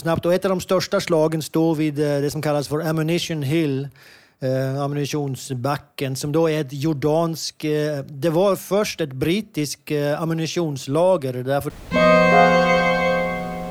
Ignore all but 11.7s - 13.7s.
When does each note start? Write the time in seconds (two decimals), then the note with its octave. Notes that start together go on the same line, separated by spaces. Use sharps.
11.92 F3 B3 C5 D#5 C#6
12.32 G#4 F5 F#5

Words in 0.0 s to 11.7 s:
snabbt och ett av de största slagen står vid det som kallas för Ammunition Hill eh, ammunitionsbacken som då är ett jordansk... Eh, det var först ett brittiskt eh, ammunitionslager, därför